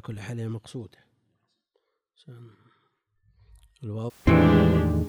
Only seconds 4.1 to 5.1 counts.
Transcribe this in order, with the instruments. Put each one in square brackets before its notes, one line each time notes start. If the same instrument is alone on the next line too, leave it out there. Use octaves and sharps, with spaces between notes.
[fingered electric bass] E2 A2 D#3 [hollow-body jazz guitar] E3 C4 [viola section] G#3 D4 G4